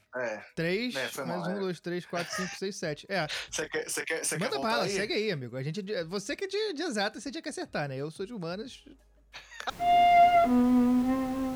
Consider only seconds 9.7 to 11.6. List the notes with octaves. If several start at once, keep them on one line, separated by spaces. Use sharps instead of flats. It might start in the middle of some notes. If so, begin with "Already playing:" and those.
F5
B3
C4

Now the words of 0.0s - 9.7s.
É. Três, É, foi mais mal, um, é. dois, três, quatro, cinco, seis, sete. É, Você quer, você quer, manda bala, aí? segue aí, amigo. A gente você que é de, de exata, você tinha que acertar, né? Eu sou de humanas.